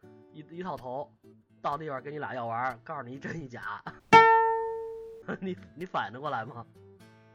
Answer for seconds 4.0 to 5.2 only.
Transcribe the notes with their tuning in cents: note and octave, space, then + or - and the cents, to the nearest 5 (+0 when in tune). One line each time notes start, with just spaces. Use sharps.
A4 +45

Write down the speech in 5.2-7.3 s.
你你反应得过来吗？